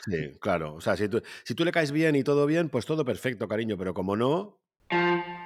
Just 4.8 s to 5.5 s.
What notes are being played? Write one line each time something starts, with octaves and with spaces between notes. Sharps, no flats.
F3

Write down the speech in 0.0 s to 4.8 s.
sí, claro. O sea, si tú, si tú le caes bien y todo bien, pues todo perfecto, cariño. Pero como no,